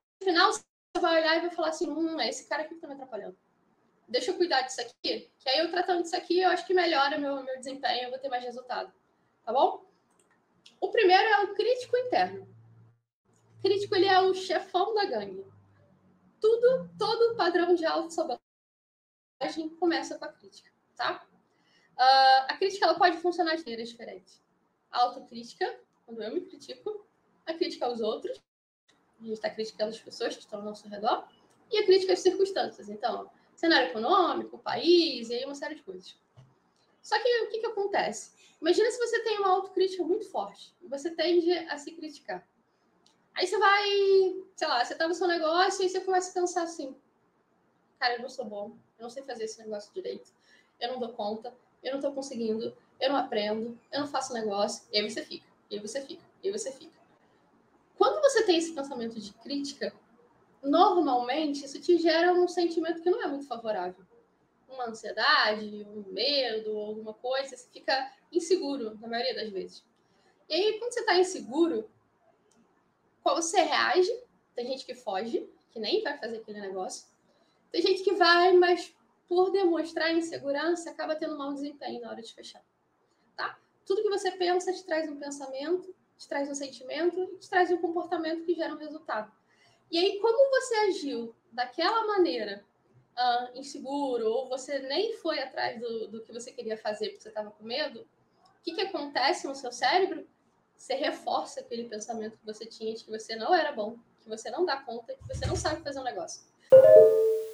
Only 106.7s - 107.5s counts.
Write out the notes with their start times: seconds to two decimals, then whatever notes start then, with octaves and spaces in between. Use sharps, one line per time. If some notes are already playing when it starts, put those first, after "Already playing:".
106.72 C5
106.84 D#5
106.96 A4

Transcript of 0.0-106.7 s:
No final, você vai olhar e vai falar assim: hum, é esse cara aqui que está me atrapalhando. Deixa eu cuidar disso aqui, que aí eu tratando disso aqui, eu acho que melhora meu, meu desempenho, eu vou ter mais resultado. Tá bom? O primeiro é o crítico interno. Crítico ele é o chefão da gangue. tudo, todo padrão de autossabotagem começa com a crítica, tá? Uh, a crítica ela pode funcionar de maneiras diferentes. A autocrítica, quando eu me critico, a crítica aos outros, a gente está criticando as pessoas que estão ao nosso redor, e a crítica às circunstâncias. Então, cenário econômico, país, e aí uma série de coisas. Só que o que, que acontece? Imagina se você tem uma autocrítica muito forte você tende a se criticar. Aí você vai, sei lá, você tá no seu negócio e você começa a pensar assim: cara, eu não sou bom, eu não sei fazer esse negócio direito, eu não dou conta, eu não tô conseguindo, eu não aprendo, eu não faço negócio. E aí você fica, e aí você fica, e aí você fica. Quando você tem esse pensamento de crítica, normalmente isso te gera um sentimento que não é muito favorável. Uma ansiedade, um medo, alguma coisa, você fica inseguro na maioria das vezes. E aí, quando você está inseguro, qual você reage? Tem gente que foge, que nem vai fazer aquele negócio. Tem gente que vai, mas por demonstrar insegurança, acaba tendo mau desempenho na hora de fechar. Tá? Tudo que você pensa te traz um pensamento, te traz um sentimento, te traz um comportamento que gera um resultado. E aí, como você agiu daquela maneira, uh, inseguro, ou você nem foi atrás do, do que você queria fazer porque você estava com medo, o que, que acontece no seu cérebro? Você reforça aquele pensamento que você tinha de que você não era bom, que você não dá conta, que você não sabe fazer um negócio.